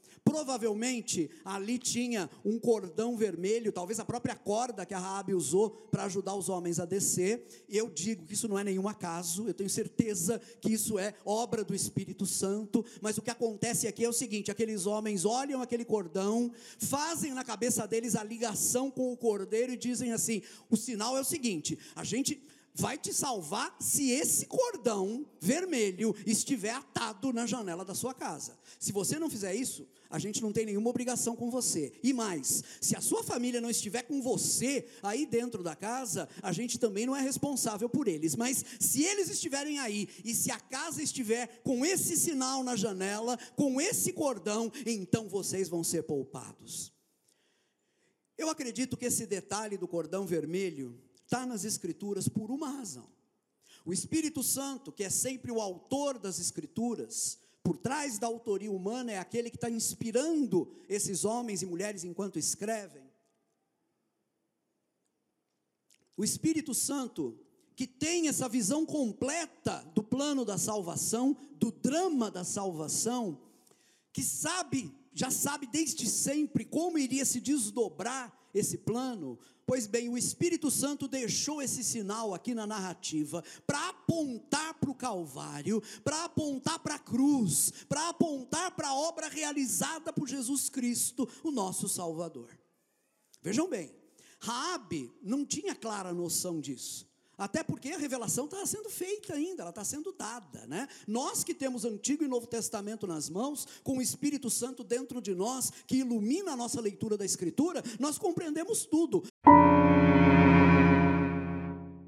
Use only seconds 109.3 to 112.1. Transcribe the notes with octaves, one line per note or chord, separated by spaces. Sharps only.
F2 C#3 D4 A#5 B5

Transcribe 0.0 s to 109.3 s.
Provavelmente ali tinha um cordão vermelho, talvez a própria corda que a Raabe usou para ajudar os homens a descer. Eu digo que isso não é nenhum acaso, eu tenho certeza que isso é obra do Espírito Santo. Mas o que acontece aqui é o seguinte: aqueles homens olham aquele cordão, fazem na cabeça deles a ligação com o cordeiro e dizem assim: o sinal é o seguinte, a gente vai te salvar se esse cordão vermelho estiver atado na janela da sua casa. Se você não fizer isso, a gente não tem nenhuma obrigação com você. E mais, se a sua família não estiver com você aí dentro da casa, a gente também não é responsável por eles. Mas se eles estiverem aí e se a casa estiver com esse sinal na janela, com esse cordão, então vocês vão ser poupados. Eu acredito que esse detalhe do cordão vermelho está nas Escrituras por uma razão. O Espírito Santo, que é sempre o autor das Escrituras, por trás da autoria humana, é aquele que está inspirando esses homens e mulheres enquanto escrevem. O Espírito Santo, que tem essa visão completa do plano da salvação, do drama da salvação, que sabe, já sabe desde sempre como iria se desdobrar esse plano, Pois bem, o Espírito Santo deixou esse sinal aqui na narrativa para apontar para o Calvário, para apontar para a cruz, para apontar para a obra realizada por Jesus Cristo, o nosso Salvador. Vejam bem, Raabe não tinha clara noção disso. Até porque a revelação está sendo feita ainda, ela está sendo dada, né? Nós que temos Antigo e Novo Testamento nas mãos, com o Espírito Santo dentro de nós, que ilumina a nossa leitura da Escritura, nós compreendemos tudo.